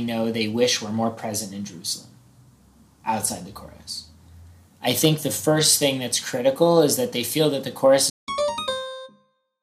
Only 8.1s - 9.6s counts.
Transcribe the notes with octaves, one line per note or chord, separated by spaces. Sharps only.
C#6
D5
A#5
D#6
C5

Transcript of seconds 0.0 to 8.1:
know they wish were more present in Jerusalem outside the chorus. I think the first thing that's critical is that they feel that the chorus